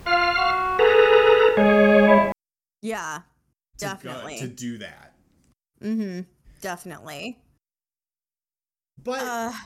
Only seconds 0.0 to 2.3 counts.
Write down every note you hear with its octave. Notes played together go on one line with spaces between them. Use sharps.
F4 F5 F6
F#4
G#4 A4 B4 A#5
G#3 G#4 C#5
E4